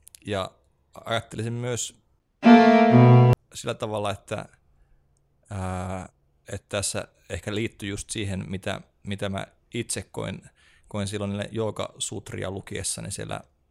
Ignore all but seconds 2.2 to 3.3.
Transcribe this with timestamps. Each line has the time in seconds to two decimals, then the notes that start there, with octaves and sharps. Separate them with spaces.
2.43 A3 A#3
2.89 B2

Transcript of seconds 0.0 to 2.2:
ja ajattelisin myös